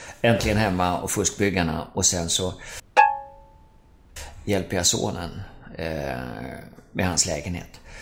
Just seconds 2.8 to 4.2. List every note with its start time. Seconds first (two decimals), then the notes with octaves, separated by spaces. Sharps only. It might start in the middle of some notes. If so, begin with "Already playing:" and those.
2.97 C#5 G#5 A5